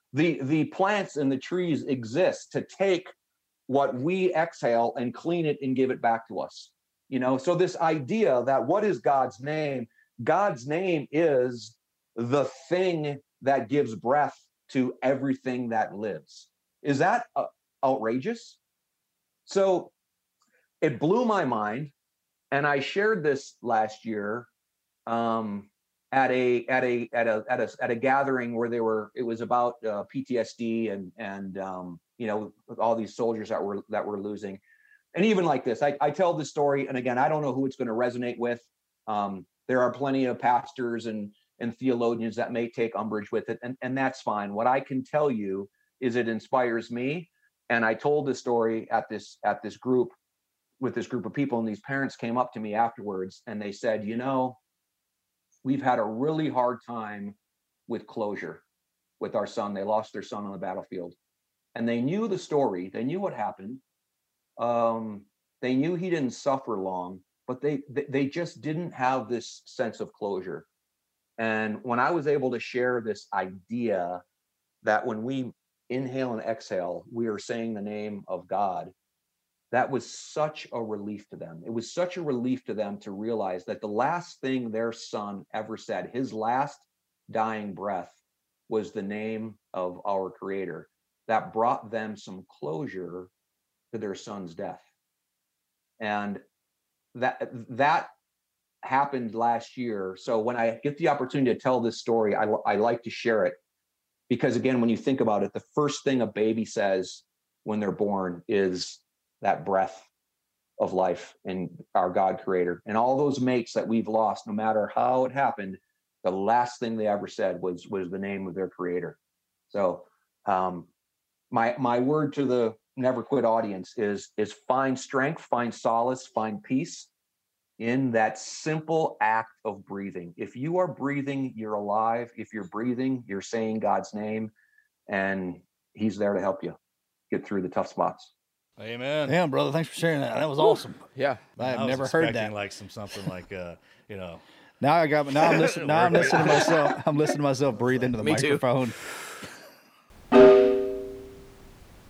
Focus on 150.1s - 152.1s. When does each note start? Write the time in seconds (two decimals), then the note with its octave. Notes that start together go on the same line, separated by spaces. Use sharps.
150.32 B3 C#4 G4 B4 D#5